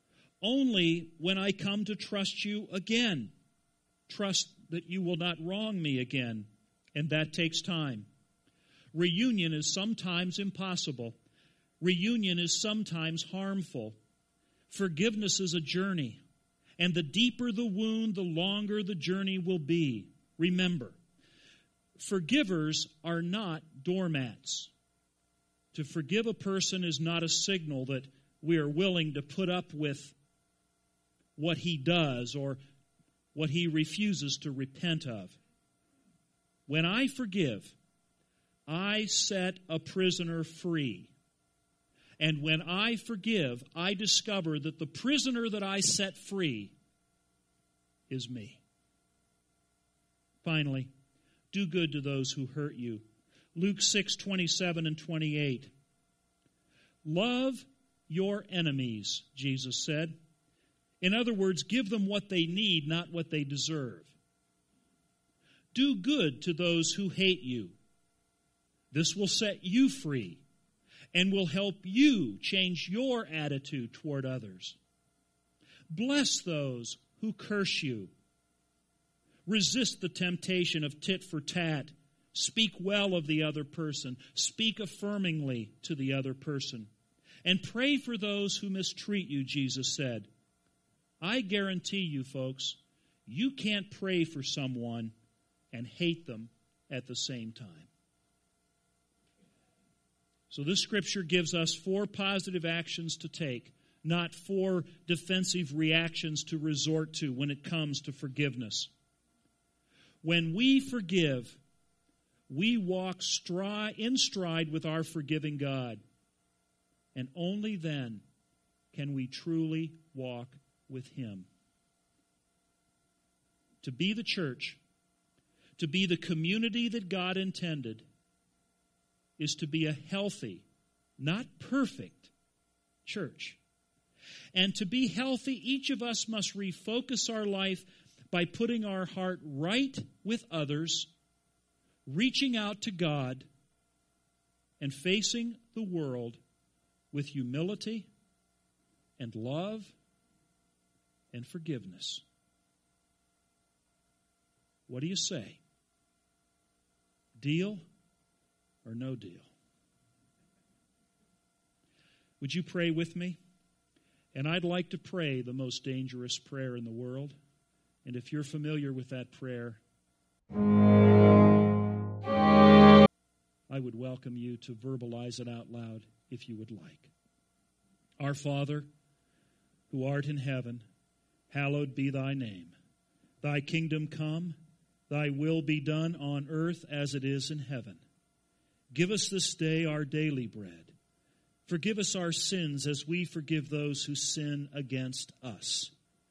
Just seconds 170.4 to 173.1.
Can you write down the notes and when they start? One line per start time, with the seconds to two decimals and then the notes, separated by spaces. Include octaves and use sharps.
170.53 G#1 G#2 F3 G#3
172.26 F2 D#3 G#3 C#4 G4